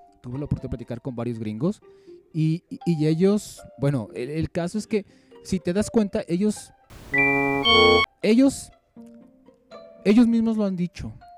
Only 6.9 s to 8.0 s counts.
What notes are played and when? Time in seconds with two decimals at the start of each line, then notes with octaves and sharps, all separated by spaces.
7.14 C#3 B6 D7
7.65 F2 A#3 C#6 G7